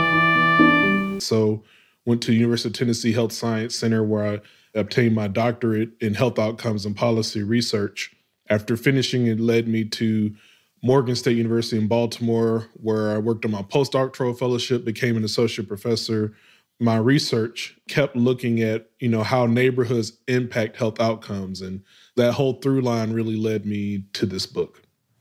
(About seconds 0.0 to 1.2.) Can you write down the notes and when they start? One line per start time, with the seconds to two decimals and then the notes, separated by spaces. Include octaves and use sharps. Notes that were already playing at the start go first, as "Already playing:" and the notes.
Already playing: E3 D5
0.12 E4
0.35 E3
0.59 D4
0.82 G3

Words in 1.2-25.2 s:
So went to University of Tennessee Health Science Center where I obtained my doctorate in health outcomes and policy research. After finishing, it led me to Morgan State University in Baltimore, where I worked on my postdoctoral fellowship, became an associate professor my research kept looking at you know how neighborhoods impact health outcomes and that whole through line really led me to this book